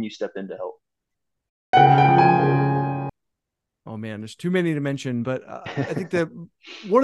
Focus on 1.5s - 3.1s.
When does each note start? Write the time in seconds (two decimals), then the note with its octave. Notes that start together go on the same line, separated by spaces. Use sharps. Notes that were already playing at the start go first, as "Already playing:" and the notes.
1.73 F#5
1.77 C#3 G5
1.98 G5
2.08 F3
2.18 G#5
2.40 C#3